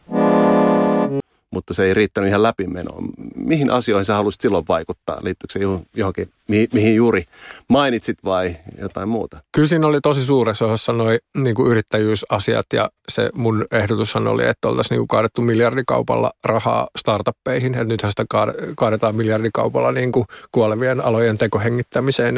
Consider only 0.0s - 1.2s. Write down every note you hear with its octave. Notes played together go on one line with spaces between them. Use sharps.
F3 G#3 B3 D4
C#3